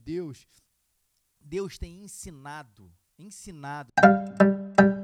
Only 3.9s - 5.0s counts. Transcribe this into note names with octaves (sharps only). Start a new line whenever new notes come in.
G5
G3 F5
G3
G3 G5